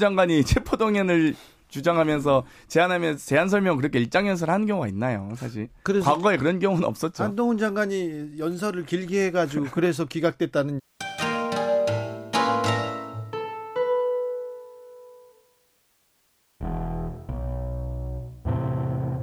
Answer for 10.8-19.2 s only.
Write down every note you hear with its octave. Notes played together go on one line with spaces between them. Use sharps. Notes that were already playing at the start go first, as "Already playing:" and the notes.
G5
A#3 F4 D#5 G5
G3 G#4
A2
A#3 C#4 E4 F4 G#4 B4
A2 E5 A#5
A4
B4
E1 E2
B1
E2 A2 C3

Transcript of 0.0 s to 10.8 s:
장관이 체포동의안을 주장하면서 제안하면 제안 설명 그렇게 일장 연설 하는 경우가 있나요, 사실? 그래서 과거에 그런 경우는 없었죠. 한동훈 장관이 연설을 길게 해가지고 그래서 기각됐다는